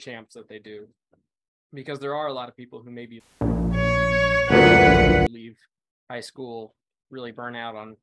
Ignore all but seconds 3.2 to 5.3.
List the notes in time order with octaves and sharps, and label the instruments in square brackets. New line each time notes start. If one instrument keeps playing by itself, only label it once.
[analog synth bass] A#1
[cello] C#5
[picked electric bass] F#1 D2 A#2 [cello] B4 F#5
[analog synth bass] A#1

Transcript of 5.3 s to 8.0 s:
leave high school really burn out on